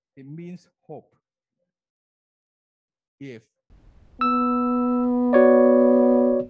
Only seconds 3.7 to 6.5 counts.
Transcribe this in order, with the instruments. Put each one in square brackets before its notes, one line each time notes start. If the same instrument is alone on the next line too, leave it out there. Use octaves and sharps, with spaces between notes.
[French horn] B3 [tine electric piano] E6
[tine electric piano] F#4 C#5 D5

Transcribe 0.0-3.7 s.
it means hope if